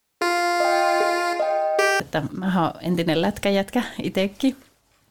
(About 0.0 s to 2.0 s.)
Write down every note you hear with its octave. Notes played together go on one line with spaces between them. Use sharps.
F4 G#4
D#5 G5
G#4
D#5 G5
G4 G#4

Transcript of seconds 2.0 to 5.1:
että mä oon entinen lätkäjätkä itsekin.